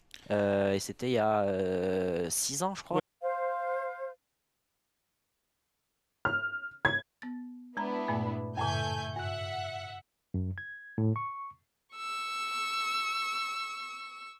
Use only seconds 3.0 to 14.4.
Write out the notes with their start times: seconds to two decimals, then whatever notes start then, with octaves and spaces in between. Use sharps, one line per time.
3.22 C5 F5
6.25 F6
6.85 G#6
7.22 B3 A6
7.77 G#3 B3 D4 E4 A5 A#5
8.08 G2 A#2 A3
8.57 F#2 A2 C#3 A3 G#5 G6
9.16 G2 E5 F#5 F#6
10.34 F#2
10.58 G#6
10.98 A2
11.16 C#6
11.96 C#6 E6